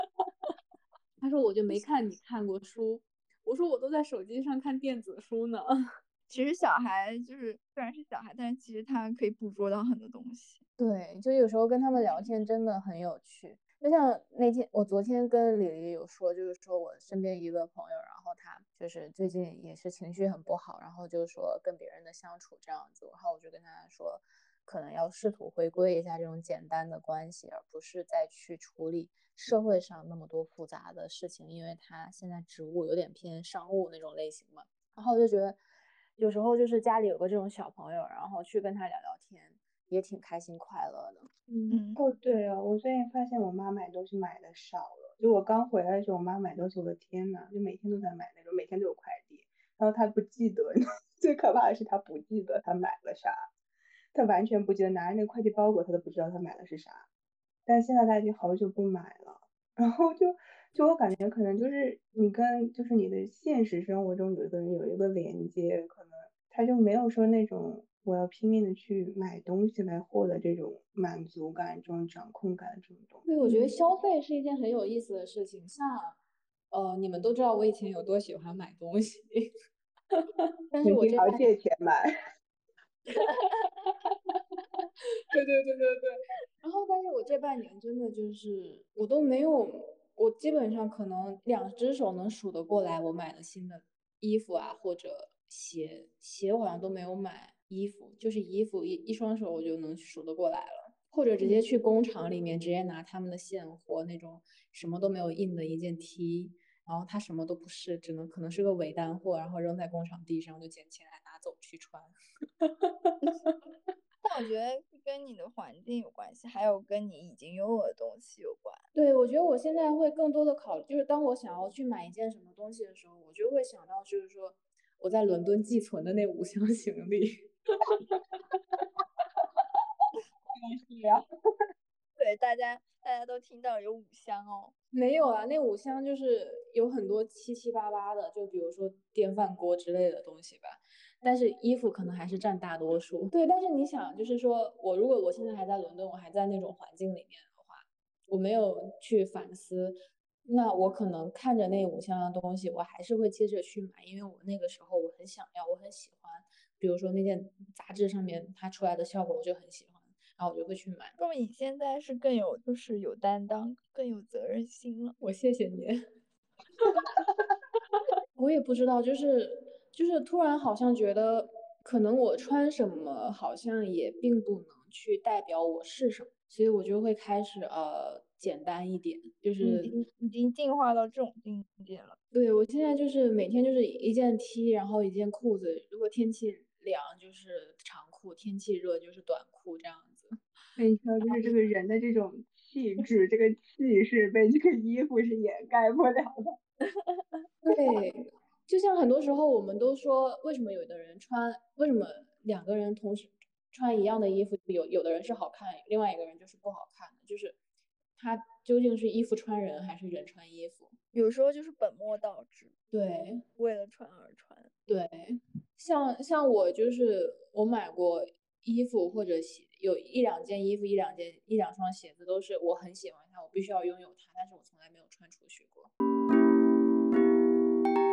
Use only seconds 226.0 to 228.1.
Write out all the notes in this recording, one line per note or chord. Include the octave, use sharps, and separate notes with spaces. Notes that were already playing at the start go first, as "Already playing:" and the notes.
Already playing: A#3 C#4 G4 B5
A#3 C#4 E4 G4
B3 E4 G4
G5
G4 A#5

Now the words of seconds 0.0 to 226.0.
他说：“我就没看你看过书。”我说：“我都在手机上看电子书呢。”其实小孩就是虽然是小孩，但是其实他可以捕捉到很多东西。对，就有时候跟他们聊天真的很有趣。就像那天我昨天跟李黎有说，就是说我身边一个朋友，然后他就是最近也是情绪很不好，然后就说跟别人的相处这样子，然后我就跟他说，可能要试图回归一下这种简单的关系，而不是再去处理社会上那么多复杂的事情，因为他现在职务有点偏商务那种类型嘛。然后我就觉得。有时候就是家里有个这种小朋友，然后去跟他聊聊天，也挺开心快乐的。嗯，哦对啊，我最近发现我妈买东西买的少了，就我刚回来的时候，我妈买东西，我的天呐，就每天都在买那种，每天都有快递。然后她不记得，最可怕的是她不记得她买了啥，她完全不记得，拿着那个快递包裹，他都不知道他买的是啥。但现在他已经好久不买了，然后就就我感觉可能就是你跟就是你的现实生活中有一个人有一个连接，可能他就没有说那种。我要拼命的去买东西来获得这种满足感、这种掌控感这种东西。对，我觉得消费是一件很有意思的事情。像，呃，你们都知道我以前有多喜欢买东西，但是我经常借钱买。对对对对对。然后，但是我这半年真的就是，我都没有，我基本上可能两只手能数得过来，我买的新的衣服啊，或者鞋，鞋我好像都没有买。衣服就是衣服，一一双手我就能数得过来了，或者直接去工厂里面直接拿他们的现货那种 什么都没有印的一件 T，然后它什么都不是，只能可能是个伪单货，然后扔在工厂地上就捡起来拿走去穿。但我觉得跟你的环境有关系，还有跟你已经拥有的东西有关。对，我觉得我现在会更多的考虑，就是当我想要去买一件什么东西的时候，我就会想到就是说我在伦敦寄存的那五箱行李。哈哈哈哈哈！是呀，对大家，大家都听到有五箱哦。没有啊，那五箱就是有很多七七八八的，就比如说电饭锅之类的东西吧。但是衣服可能还是占大多数。对，但是你想，就是说我如果我现在还在伦敦，我还在那种环境里面的话，我没有去反思。那我可能看着那五箱的东西，我还是会接着去买，因为我那个时候我很想要，我很喜欢。比如说那件杂志上面它出来的效果，我就很喜欢，然后我就会去买。那么你现在是更有，就是有担当，更有责任心了。我谢谢你。我也不知道，就是就是突然好像觉得，可能我穿什么好像也并不能去代表我是什么，所以我就会开始呃。简单一点，就是已经进化到这种境界了。对我现在就是每天就是一件 T，然后一件裤子。如果天气凉就是长裤，天气热就是短裤这样子。那你说就是这个人的这种气 质，这个气势被这个衣服是掩盖不了的。对，就像很多时候我们都说，为什么有的人穿，为什么两个人同时穿一样的衣服，有有的人是好看，另外一个人就是不好看的，就是。他究竟是衣服穿人还是人穿衣服？有时候就是本末倒置。对，为了穿而穿。对，像像我就是我买过衣服或者鞋，有一两件衣服、一两件、一两双鞋子都是我很喜欢它，我必须要拥有它，但是我从来没有穿出去过。